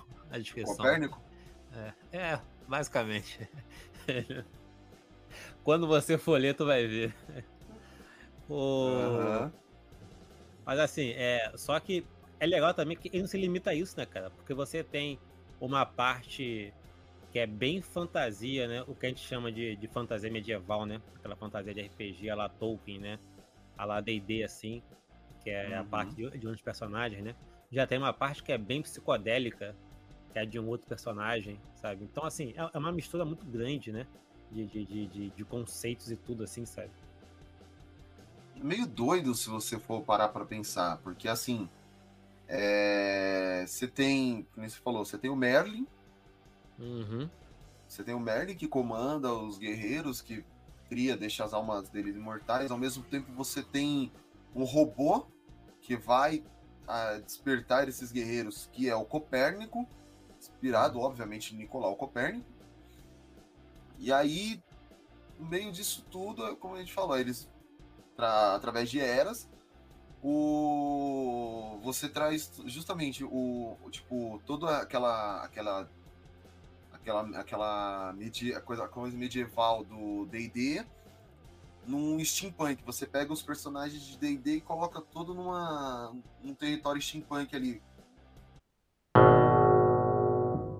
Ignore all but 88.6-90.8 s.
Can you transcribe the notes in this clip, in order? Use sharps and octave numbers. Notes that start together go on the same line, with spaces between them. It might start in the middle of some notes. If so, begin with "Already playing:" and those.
G#1 B2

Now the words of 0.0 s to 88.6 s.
A descrição. Copérnico? É, é basicamente. Quando você for ler, tu vai ver. o... Uhum. Mas assim, é, só que é legal também que ele não se limita a isso, né, cara? Porque você tem uma parte que é bem fantasia, né? O que a gente chama de, de fantasia medieval, né? Aquela fantasia de RPG, a lá Tolkien, né? A lá D&D, assim, que é uhum. a parte de, de um dos personagens, né? Já tem uma parte que é bem psicodélica, que é de um outro personagem, sabe? Então, assim, é, é uma mistura muito grande, né? De, de, de, de, conceitos e tudo, assim, sabe? Meio doido se você for parar para pensar, porque, assim, é... você tem, como você falou, você tem o Merlin, Uhum. Você tem o Merlin que comanda os guerreiros, que cria, deixa as almas deles imortais. Ao mesmo tempo, você tem um robô que vai a, despertar esses guerreiros, que é o Copérnico, inspirado, obviamente, em Nicolau Copérnico. E aí, no meio disso tudo, como a gente falou, eles, pra, através de eras, o você traz justamente o, tipo toda aquela aquela aquela, aquela coisa, coisa medieval do D&D num steampunk. Você pega os personagens de D&D e coloca todo numa, num território steampunk ali